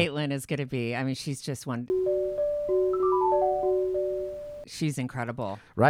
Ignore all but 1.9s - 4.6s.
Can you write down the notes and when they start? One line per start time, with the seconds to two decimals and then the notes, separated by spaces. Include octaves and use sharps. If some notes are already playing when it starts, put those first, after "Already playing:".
Already playing: F#4
2.06 D5
2.38 D5
2.69 F#4
2.93 E6
3.00 F#4 D6
3.12 B5
3.21 A5
3.32 D5
3.42 F#5
3.63 F#4
3.94 D5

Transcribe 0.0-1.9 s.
Caitlin is going to be. I mean, she's just one.